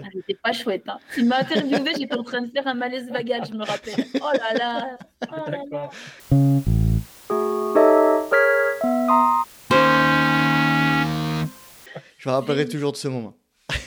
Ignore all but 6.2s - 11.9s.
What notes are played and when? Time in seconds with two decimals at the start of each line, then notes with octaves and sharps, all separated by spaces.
6.31 C#3
6.67 A1
7.30 A3 F#4 G#4
7.75 D#4 G4 A4 C#5 D#5 E5
8.31 G#4 A#4 C#5 F6 G#6 B6
8.81 B3 E5
9.08 A#5 C6 D#6
9.71 D#3 A#3 C#4 C5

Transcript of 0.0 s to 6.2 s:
Ah, C'était pas chouette. Hein. Il m'a interviewé, j'étais en train de faire un malaise vagal, je me rappelle. Oh là là, oh là, là.